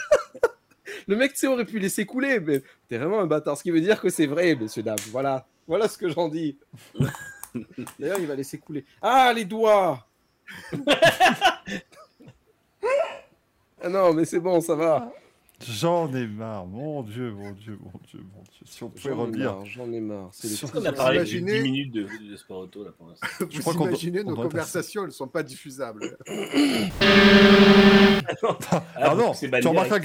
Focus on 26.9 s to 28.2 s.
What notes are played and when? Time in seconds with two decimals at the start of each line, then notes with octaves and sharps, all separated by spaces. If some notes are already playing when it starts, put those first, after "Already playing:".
27.01 G3 G#3